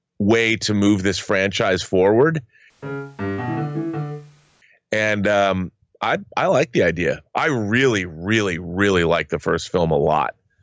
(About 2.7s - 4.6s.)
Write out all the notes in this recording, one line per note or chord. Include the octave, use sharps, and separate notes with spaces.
C#3
G2
B2
E3
D3
E3
D3